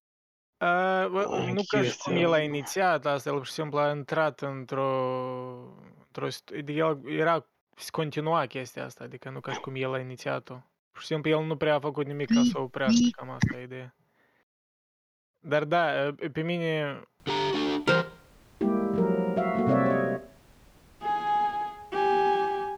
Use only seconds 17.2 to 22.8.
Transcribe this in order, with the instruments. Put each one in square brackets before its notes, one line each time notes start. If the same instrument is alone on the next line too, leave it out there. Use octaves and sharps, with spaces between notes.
[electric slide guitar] D3 G4 A#5
A3 D4 F#4
[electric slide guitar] E3 F3 G3 [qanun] A#4 C5
[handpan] G3 G#3 A#3 E4 G4
F3 F#3 A#4
F#4 E5 F5
A3 A#3 F#4
C3 G3 C4 C#5 D5 E5
C#5 D#5
[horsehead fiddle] G#4 G#5
G4 G#5